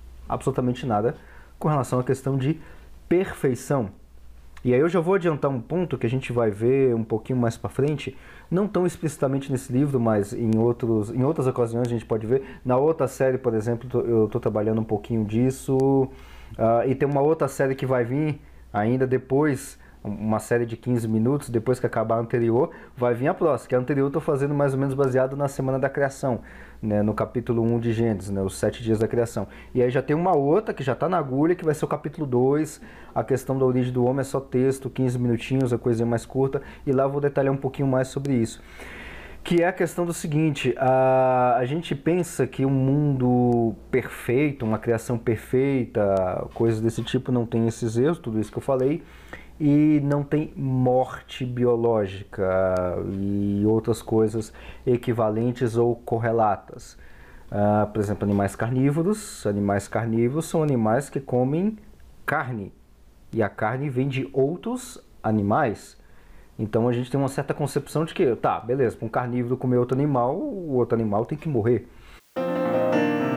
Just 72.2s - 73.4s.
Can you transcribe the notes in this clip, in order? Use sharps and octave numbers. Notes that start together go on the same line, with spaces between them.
F3 C4
D4
C4
A#2
C4 D#4
D#3 A#3 D4
C3